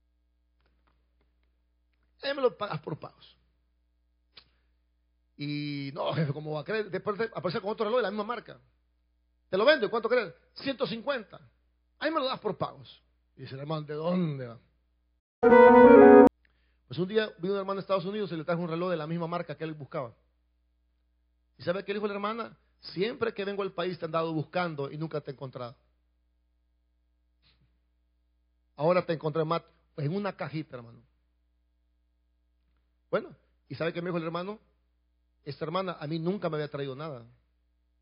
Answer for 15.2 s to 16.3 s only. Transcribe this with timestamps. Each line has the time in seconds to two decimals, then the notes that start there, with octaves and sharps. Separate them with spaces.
15.43 B3 A#4
15.49 A#3 B4
15.67 B3
15.73 B4
15.79 B3
15.84 C#4 A#4
15.96 G#4
16.01 B3